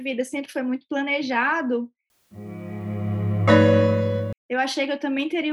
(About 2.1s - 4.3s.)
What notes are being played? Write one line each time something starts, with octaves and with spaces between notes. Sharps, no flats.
G#2 F3
A3 D#4 B4 C#5 D5